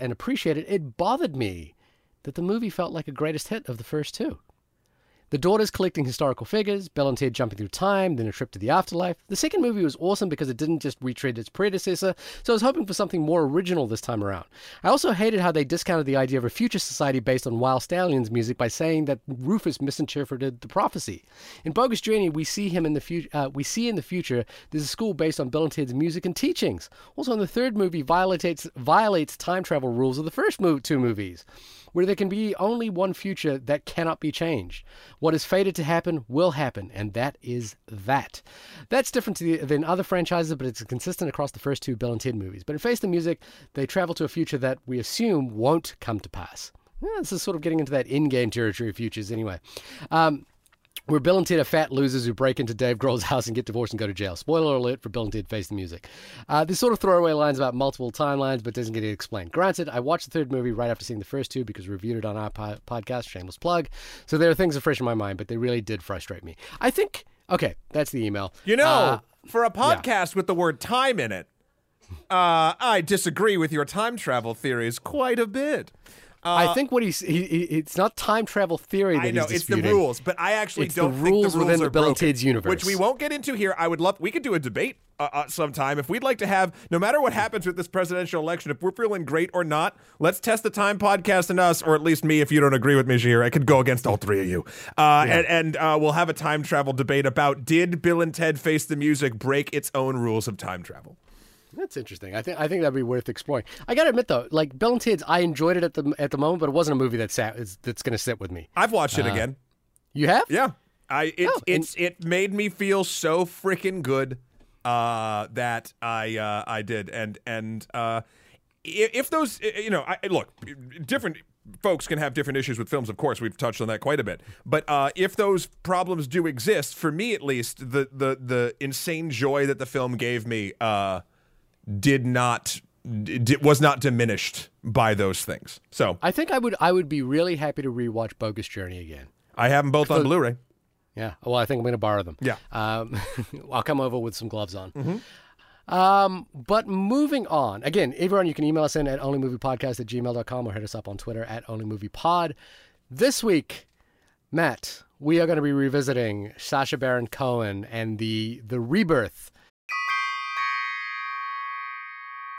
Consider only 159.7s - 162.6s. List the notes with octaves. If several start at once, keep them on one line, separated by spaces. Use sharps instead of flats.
C#6 D#6 B6 D7 D#7
C#6 D#6 G6 C7 D7 G7
C#6 G#6 A#6 C#7